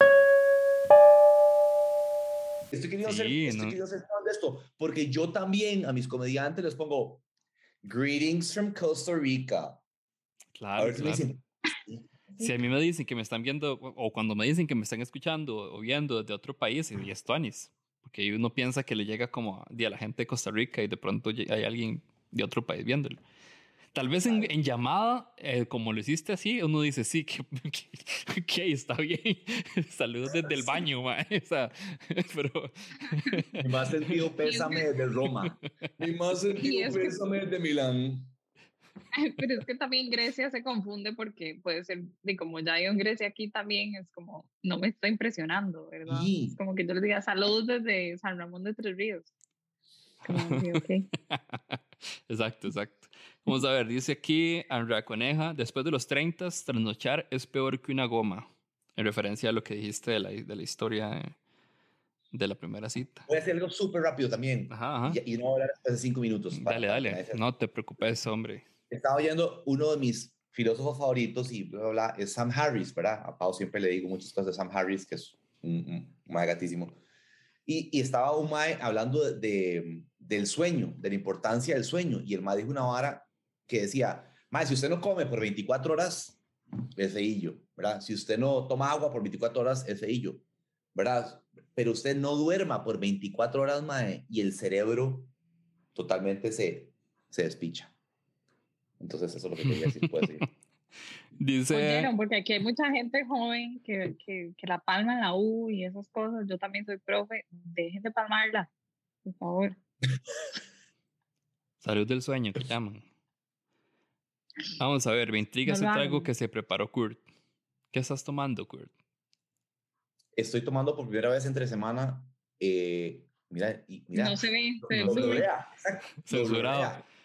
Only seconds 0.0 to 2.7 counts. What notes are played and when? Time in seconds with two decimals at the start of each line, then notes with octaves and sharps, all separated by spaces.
0.01 C#5 G#6
0.90 D5 G#5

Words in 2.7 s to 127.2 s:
Estoy queriendo, Sí, hacer, estoy no. queriendo hacer esto. Porque yo también a mis comediantes les pongo Greetings from Costa Rica. a Claro, ver si me claro. dicen. Si a mí me dicen que me están viendo, o cuando me dicen que me están escuchando o viendo desde otro país, y es tuanis. Porque uno piensa que le llega como a, a la gente de Costa Rica y de pronto hay alguien de otro país viéndolo. Tal vez en, en llamada, eh, como lo hiciste así, uno dice, sí, que, que, que está bien. Saludos desde el baño, ma. O sea, pero Mi más sentido pésame desde Roma. Mi más sentido es que- pésame desde Milán. Pero es que también Grecia se confunde porque puede ser, de como ya hay en Grecia aquí también, es como, no me está impresionando, ¿verdad? Sí. Es como que yo les diga saludos desde San Ramón de Tres Ríos. Como, sí, ok. Exacto, exacto. Vamos a ver, dice aquí Andrea Coneja, después de los 30, trasnochar es peor que una goma. En referencia a lo que dijiste de la, de la historia de, de la primera cita. Voy a hacer algo súper rápido también. Ajá, ajá. Y, y no hablar después de cinco minutos. para- Dale, para dale. se- No te preocupes, hombre. Estaba oyendo uno de mis filósofos favoritos y bla, bla, bla, es Sam Harris, ¿verdad? A Pau siempre le digo muchas cosas de Sam Harris, que es un, un, un mae gatísimo. Y, y estaba un mae hablando de, de- del sueño, de la importancia del sueño. Y el mae dijo una vara que decía, mae, si usted no come por 24 horas, es feillo, ¿verdad? Si usted no toma agua por 24 horas, es feillo, ¿verdad? Pero usted no duerma por 24 horas, mae, y el cerebro totalmente se, se despicha. Entonces, eso es lo que quería decir. Puede ser. Dice, Oyeron, porque aquí hay mucha gente joven que, que, que la palma en la U y esas cosas. Yo también soy profe. Dejen de palmarla, por favor. salud del sueño, que llaman. Vamos a ver, me intriga No ese trago que se preparó Kurt. ¿Qué estás tomando, Kurt? Estoy tomando por primera vez entre semana. eh, mira, y mira. no se ve, se no Censurado.